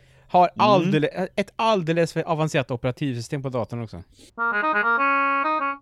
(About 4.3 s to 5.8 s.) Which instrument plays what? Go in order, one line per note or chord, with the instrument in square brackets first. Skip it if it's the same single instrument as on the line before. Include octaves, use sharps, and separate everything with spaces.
[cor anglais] A#3
G#3
D#4
G#3
A#3
C#4
D#4
C#4